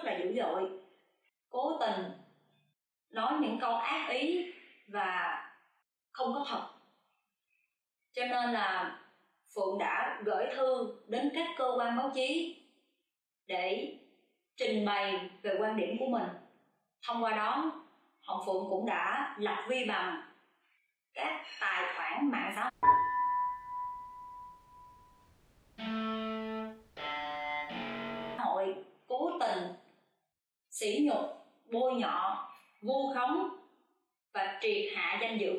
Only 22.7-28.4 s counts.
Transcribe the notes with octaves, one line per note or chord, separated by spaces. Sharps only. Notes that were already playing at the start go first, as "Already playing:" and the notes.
B5 A6
A3
D5 F#5
A#3 E4